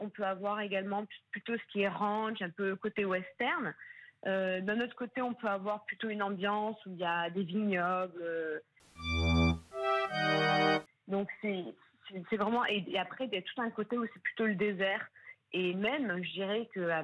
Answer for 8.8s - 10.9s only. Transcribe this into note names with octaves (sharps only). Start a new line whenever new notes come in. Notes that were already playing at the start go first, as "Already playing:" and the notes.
E2 D6
G4 E5
D#3 G3 D#5 F#5 G6